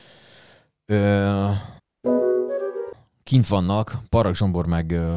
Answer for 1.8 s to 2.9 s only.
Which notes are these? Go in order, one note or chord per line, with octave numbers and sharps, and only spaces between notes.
B3 G#4 B4 D#5
F#4
C#5
G4
A#4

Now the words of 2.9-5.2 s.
kint vannak, Parag Zsombor meg